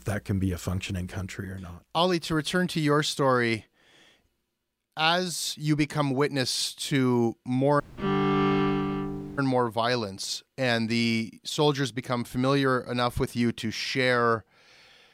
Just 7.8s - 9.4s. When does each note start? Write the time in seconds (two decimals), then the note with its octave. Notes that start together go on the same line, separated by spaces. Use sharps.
7.99 D3 G3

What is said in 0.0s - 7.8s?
that can be a functioning country or not. Ali, to return to your story, as you become witness to more